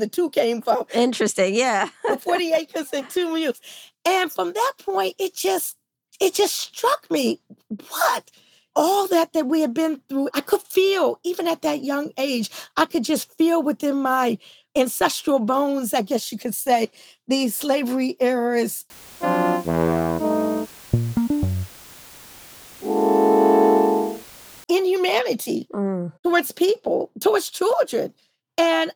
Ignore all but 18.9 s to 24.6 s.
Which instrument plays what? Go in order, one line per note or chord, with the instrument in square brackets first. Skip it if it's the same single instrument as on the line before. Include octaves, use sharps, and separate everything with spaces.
[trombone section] F3 F#3 C4 D4 F4
E2
G2 A3 D#4
[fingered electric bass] A#2
A#3
D4
F#2
[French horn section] G#3 A#3 C#4 E4 F#4 A4